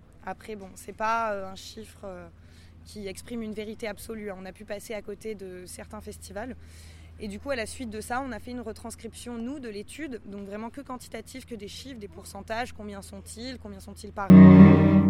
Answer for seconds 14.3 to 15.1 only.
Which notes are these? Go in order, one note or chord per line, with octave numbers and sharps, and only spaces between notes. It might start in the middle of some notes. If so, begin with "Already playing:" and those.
Already playing: F#2 D#3
G3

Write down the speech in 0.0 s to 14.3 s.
Après bon, c'est pas un chiffre qui exprime une vérité absolue. On a pu passer à côté de certains festivals. Et du coup, à la suite de ça, on a fait une retranscription, nous, de l'étude, donc vraiment que quantitatif, que des chiffres, des pourcentages, combien sont-ils, combien sont-ils par